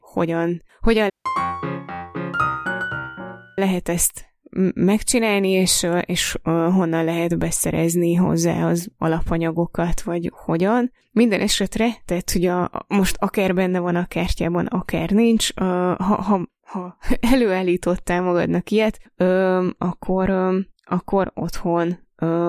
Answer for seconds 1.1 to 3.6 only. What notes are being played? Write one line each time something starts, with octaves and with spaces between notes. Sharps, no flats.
C6
F2 C#6
C#3 F3
F2
C#3 F3
F6
C2 D#6
A#2 F#3 F#6
F#6
C2 F6
A#2 F#3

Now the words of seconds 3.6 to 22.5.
lehet ezt megcsinálni, és, és honnan lehet beszerezni hozzá az alapanyagokat, vagy hogyan. Minden esetre, tehát a, most akár benne van a kártyában, akár nincs, ha, ha, ha előállítottál magadnak ilyet, akkor, akkor otthon